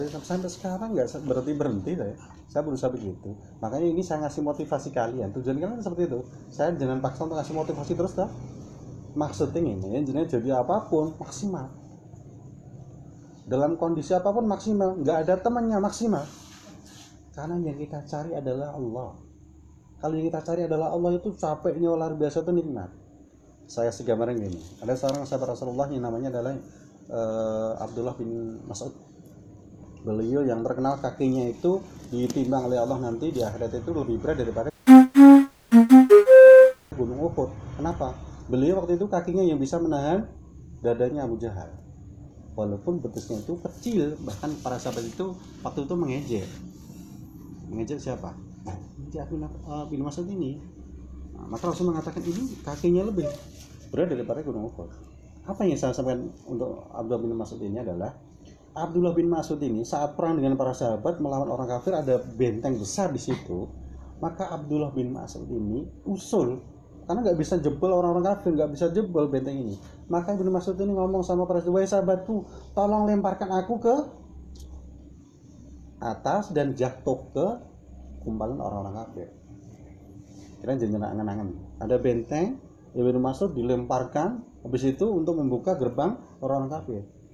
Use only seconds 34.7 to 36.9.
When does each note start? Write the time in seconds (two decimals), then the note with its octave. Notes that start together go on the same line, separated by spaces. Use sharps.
34.87 C4
35.16 C#4
35.72 A#3
35.90 C4
36.10 G#4
36.27 C5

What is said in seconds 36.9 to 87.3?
gunung Uhud. Kenapa? Beliau waktu itu kakinya yang bisa menahan dadanya Abu Jahal walaupun betisnya itu kecil bahkan para sahabat itu waktu itu mengejek. Mengejek siapa? Mengejek bin, uh, bin Mas'ud ini nah, maka Rasul mengatakan ini kakinya lebih berat daripada gunung Uhud. Apa yang saya sampaikan untuk Abdullah bin Mas'ud ini adalah Abdullah bin Mas'ud ini saat perang dengan para sahabat melawan orang kafir ada benteng besar di situ maka Abdullah bin Mas'ud ini usul karena nggak bisa jebol orang-orang kafir nggak bisa jebol benteng ini. Maka Ibnu Mas'ud ini ngomong sama para sahabat sahabatku tolong lemparkan aku ke atas dan jatuh ke kumpalan orang-orang kafir. Kira jadi angan-angan ada benteng Ibnu Mas'ud dilemparkan habis itu untuk membuka gerbang orang-orang kafir.